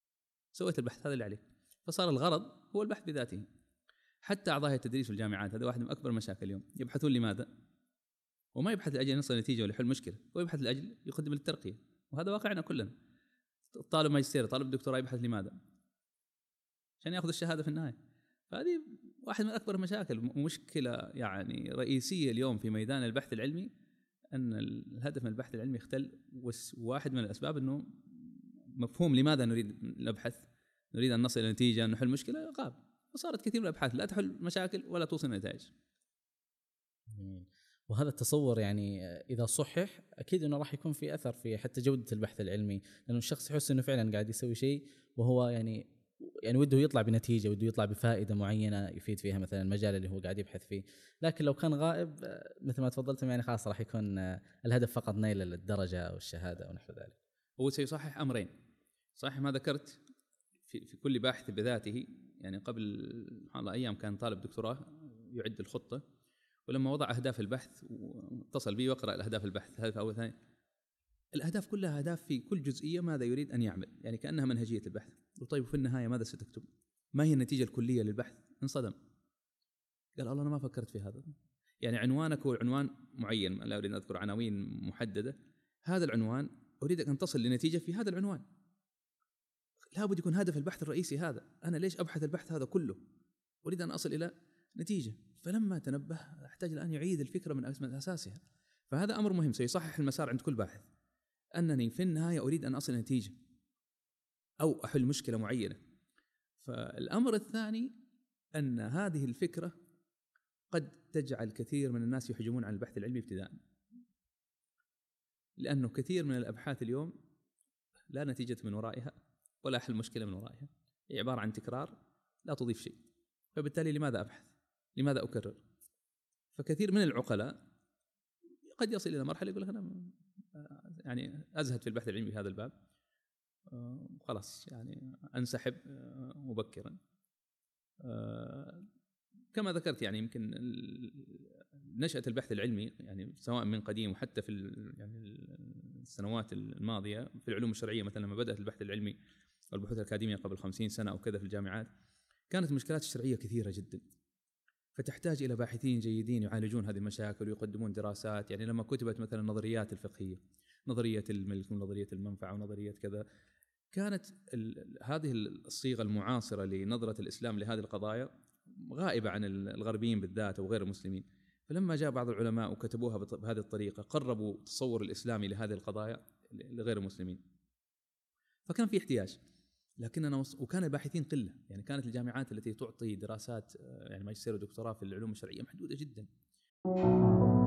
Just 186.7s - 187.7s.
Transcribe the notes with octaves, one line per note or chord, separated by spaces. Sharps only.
F#3
B1
A2
B3